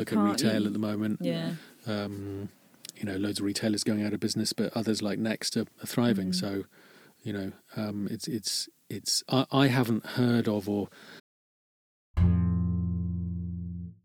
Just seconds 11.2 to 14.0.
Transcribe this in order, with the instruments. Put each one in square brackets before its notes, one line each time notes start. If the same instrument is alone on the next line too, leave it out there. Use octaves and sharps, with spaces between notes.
[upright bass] F2 A2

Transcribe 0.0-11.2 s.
Look at retail you- at the moment. Yeah. Um, you know, loads of retailers going out of business, but others like Next are, are thriving. Mm. So, you know, um, it's it's it's. I, I haven't heard of, or